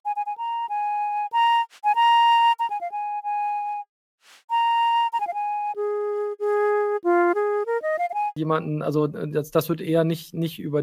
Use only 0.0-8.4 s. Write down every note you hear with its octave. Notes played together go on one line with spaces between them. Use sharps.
G#5
G#5
G#5
A#5
G#5
A#5
G#5
A#5
A#5
G#5
F5
G#5
G#5
A#5
A#5
G#5
F5
G#5
G#4
G#4
F4
G#4
A#4
D#5
F5
F5
G#5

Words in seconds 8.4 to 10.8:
jemanden, also das, das, wird eher nicht, nicht über